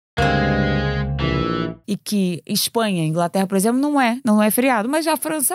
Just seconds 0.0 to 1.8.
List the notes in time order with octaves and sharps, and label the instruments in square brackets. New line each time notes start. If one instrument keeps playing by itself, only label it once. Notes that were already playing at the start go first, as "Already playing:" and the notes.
[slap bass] C#2 D3 [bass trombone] G2 [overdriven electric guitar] G#3 [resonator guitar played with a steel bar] A#3 C4
[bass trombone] A#1 [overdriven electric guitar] E3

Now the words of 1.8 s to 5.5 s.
e que Espanha, Inglaterra, por exemplo, não é, não é feriado, mas já a França